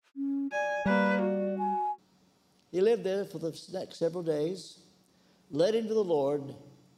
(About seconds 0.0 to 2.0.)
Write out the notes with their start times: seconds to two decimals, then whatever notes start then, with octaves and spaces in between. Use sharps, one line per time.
0.16 C#4
0.52 D5 G#5
0.86 G3 A#3 B4 D5
1.22 F#4
1.58 G#5